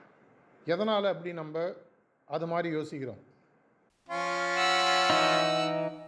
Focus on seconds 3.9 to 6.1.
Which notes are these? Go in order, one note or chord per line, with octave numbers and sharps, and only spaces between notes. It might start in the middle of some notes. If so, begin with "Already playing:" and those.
F3 C#4 F4
F#5 E6
E3 D#4